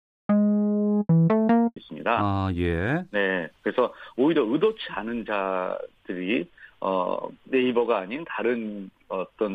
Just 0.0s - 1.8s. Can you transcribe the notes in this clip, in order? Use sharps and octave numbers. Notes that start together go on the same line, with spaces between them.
G#3
E3
A3
A#3